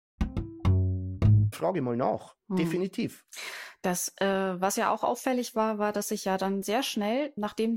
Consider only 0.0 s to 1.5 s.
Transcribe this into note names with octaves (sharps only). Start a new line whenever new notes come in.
C4
E4
F#2
A1 G#2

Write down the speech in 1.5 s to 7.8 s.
frage ich mal nach. Hm. Definitiv. Das, äh, was ja auch auffällig war, war, dass sich ja dann sehr schnell, nachdem